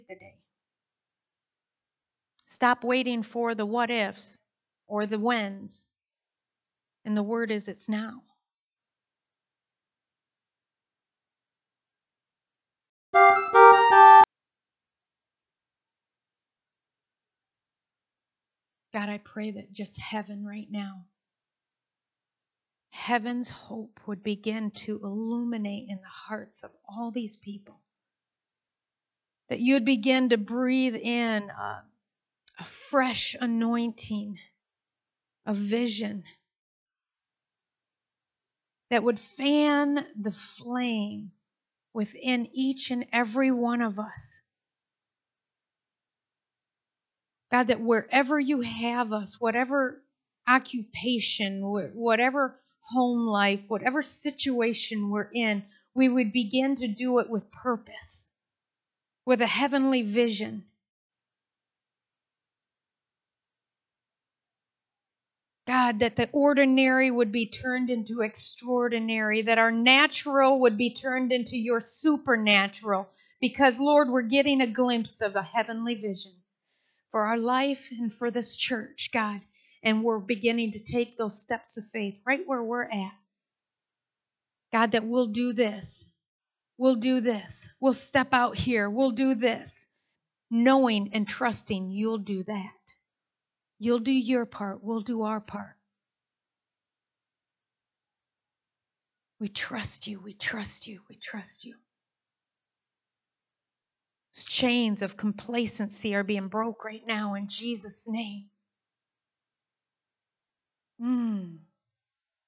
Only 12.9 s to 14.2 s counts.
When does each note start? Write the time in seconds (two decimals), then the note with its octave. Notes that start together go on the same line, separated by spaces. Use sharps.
13.14 G4 F5
13.36 E6
13.54 G4 A#4
13.72 A#5
13.91 G4 G5 A5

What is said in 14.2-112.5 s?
God, I pray that just heaven right now, heaven's hope would begin to illuminate in the hearts of all these people. That you would begin to breathe in a, a fresh anointing, a vision that would fan the flame within each and every one of us God, that wherever you have us, whatever occupation, whatever home life, whatever situation we're in, we would begin to do it with purpose, with a heavenly vision. God, that the ordinary would be turned into extraordinary, that our natural would be turned into your supernatural, because, Lord, we're getting a glimpse of a heavenly vision for our life and for this church, God. And we're beginning to take those steps of faith right where we're at. God, that we'll do this. We'll do this. We'll step out here. We'll do this. Knowing and trusting you'll do that. You'll do your part. We'll do our part. We trust you. We trust you. We trust you. Those Chains of complacency are being broke right now in Jesus' name. Mm.